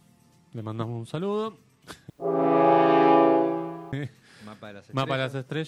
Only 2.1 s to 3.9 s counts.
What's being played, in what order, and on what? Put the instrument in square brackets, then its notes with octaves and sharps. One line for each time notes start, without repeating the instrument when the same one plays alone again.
[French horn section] C#3 E3 G4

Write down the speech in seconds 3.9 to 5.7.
Mapa de las Mapa de las Estrellas.